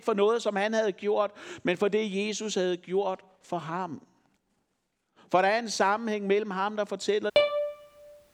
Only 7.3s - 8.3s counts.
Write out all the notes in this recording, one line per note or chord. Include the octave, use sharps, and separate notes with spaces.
D5